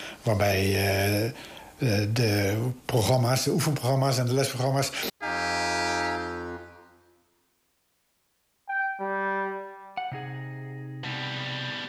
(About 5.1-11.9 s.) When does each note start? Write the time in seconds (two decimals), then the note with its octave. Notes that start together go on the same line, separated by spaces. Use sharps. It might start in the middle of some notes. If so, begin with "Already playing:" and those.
5.22 F2 D#4 G4 F5 G#5
8.69 G5
9.00 G3
9.97 F#5
10.11 C3 D#4 G#4
11.04 B2 G3